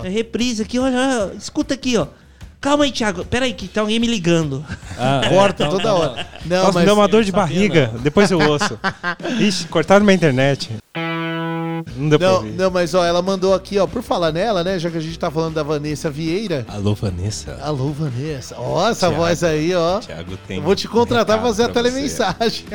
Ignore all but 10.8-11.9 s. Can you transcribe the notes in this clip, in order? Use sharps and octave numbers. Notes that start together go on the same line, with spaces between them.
E3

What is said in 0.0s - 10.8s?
É reprise aqui, olha, escuta aqui, ó. Calma aí, Thiago. Pera aí, que tá alguém me ligando. Ah, é, Corta então toda tá hora. Não, Nossa, mas... me deu uma dor de barriga. Depois eu ouço. Ixi, cortaram minha internet.